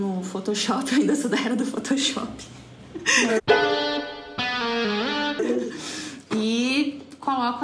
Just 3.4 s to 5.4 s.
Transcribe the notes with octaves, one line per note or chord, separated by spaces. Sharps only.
D4 G#4 B4 F5
B3
A#3
G#3
D4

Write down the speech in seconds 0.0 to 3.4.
no Photoshop, ainda sou da era do Photoshop.